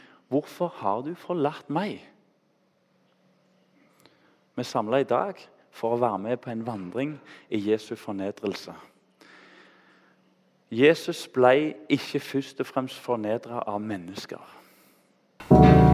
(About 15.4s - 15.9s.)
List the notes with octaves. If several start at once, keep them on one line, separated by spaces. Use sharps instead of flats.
D2 C3 D#3 F#3 A3